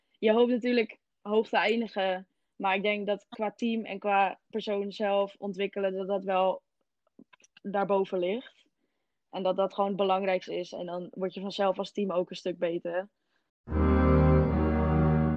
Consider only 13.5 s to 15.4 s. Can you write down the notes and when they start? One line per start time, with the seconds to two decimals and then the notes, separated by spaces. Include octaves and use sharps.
13.68 D#2 D#3 G3 C4
14.47 D#2 D#3 F#3 A#3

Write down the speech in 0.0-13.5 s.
je hoopt natuurlijk hoog te eindigen. Maar ik denk dat qua team en qua persoon zelf ontwikkelen, dat dat wel daarboven ligt. En dat dat gewoon het belangrijkste is. En dan word je vanzelf als team ook een stuk beter.